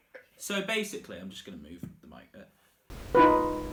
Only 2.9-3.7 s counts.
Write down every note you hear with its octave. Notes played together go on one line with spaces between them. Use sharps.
D#4 F4 B4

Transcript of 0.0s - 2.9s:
so basically, I'm just gonna move the mic. There.